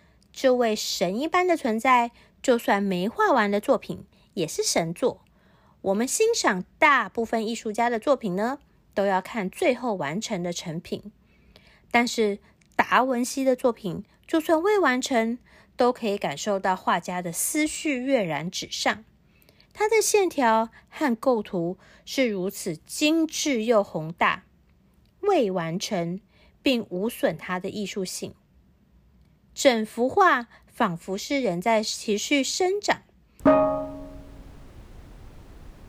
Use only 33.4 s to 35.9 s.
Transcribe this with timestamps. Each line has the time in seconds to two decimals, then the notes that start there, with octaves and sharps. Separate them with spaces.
33.46 C#4 D#5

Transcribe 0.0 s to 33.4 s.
这位神一般的存在，就算没画完的作品，也是神作。我们欣赏大部分艺术家的作品呢，都要看最后完成的成品。但是达文西的作品，就算未完成，都可以感受到画家的思绪跃然纸上。他的线条和构图是如此精致又宏大，未完成并无损他的艺术性。整幅画仿佛是人在持续生长。